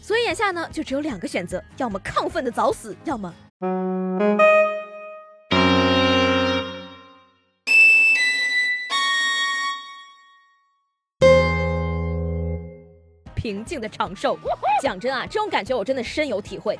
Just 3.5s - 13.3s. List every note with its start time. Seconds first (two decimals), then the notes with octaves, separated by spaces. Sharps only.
3.62 F#3
4.19 G#3
4.39 D#5
5.52 F#2 C4 A#4
7.67 E7
8.17 B6
8.90 C#6 A#6
11.21 E2 C5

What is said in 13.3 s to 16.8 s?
平静的长寿。讲真啊，这种感觉我真的深有体会。